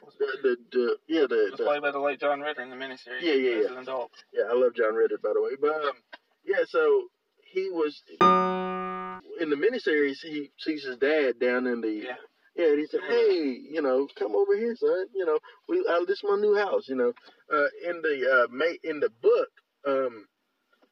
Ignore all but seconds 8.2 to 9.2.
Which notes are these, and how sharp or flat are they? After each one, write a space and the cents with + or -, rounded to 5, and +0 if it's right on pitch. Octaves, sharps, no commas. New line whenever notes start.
F#3 +0 D#6 -45